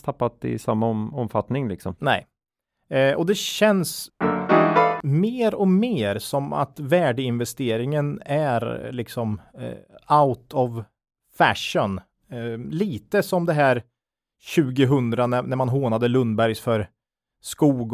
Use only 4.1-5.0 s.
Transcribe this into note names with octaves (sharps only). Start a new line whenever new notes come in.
F#2 D3 A#3 E6
E3 G3 G#3 D4 D#4 F#4
A4 B4 D5 F5 B5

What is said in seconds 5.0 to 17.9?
mer och mer som att värdeinvesteringen är liksom eh, out of fashion. Eh, lite som det här 2000 när, när man hånade Lundbergs för skog